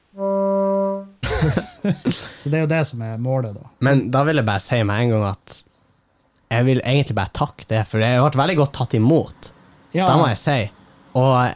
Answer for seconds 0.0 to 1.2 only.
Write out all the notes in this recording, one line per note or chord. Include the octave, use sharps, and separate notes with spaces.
G3